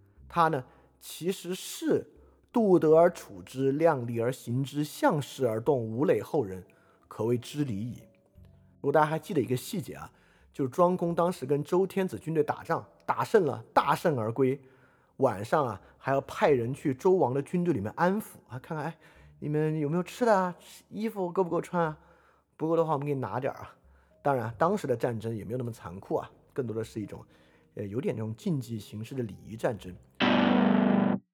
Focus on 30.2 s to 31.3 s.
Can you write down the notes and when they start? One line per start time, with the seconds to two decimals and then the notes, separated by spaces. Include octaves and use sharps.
30.21 G2 B2